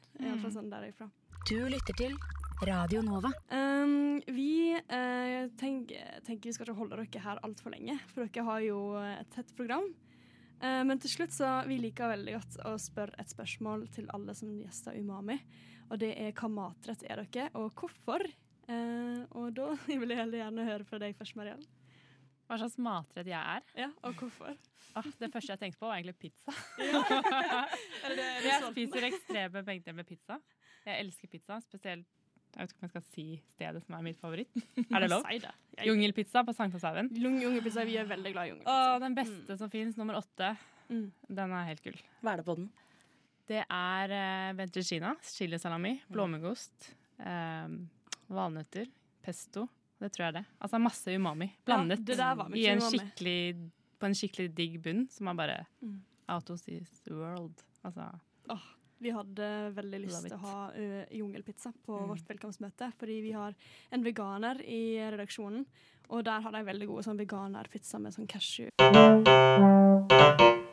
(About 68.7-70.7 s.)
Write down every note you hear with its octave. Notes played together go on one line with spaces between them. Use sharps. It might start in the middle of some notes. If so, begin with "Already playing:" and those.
C3
G3
D3 A3
C3
G3
C3
D3
A#2